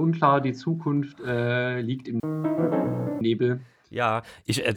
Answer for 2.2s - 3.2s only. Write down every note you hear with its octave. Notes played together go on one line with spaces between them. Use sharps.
D#3
D#4 E4 E5
E3 F3 B3
F#3 C4 C#4 D#4 A4 C#5
B1
D4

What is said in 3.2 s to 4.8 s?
Nebel. Ja, ich, äh,